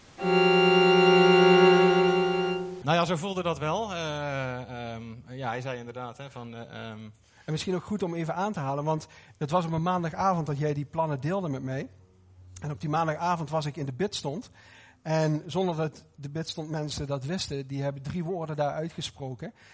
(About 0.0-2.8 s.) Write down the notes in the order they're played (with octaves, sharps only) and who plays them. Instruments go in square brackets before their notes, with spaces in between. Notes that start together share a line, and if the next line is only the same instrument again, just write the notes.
[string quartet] F3 F#3 G4 F6